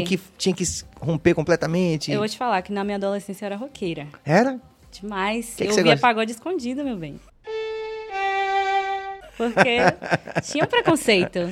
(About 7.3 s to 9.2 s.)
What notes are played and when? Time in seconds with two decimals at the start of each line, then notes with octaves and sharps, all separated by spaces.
7.46 A4
8.12 G4